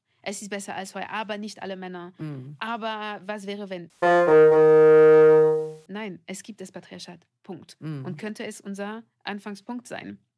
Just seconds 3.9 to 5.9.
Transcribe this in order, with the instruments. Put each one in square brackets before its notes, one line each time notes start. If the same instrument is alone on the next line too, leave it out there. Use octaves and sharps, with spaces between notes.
[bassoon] F3
D#3
D#3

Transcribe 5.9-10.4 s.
Nein, es gibt das Patriarchat. Punkt. Mhm. Und könnte es unser Anfangspunkt sein.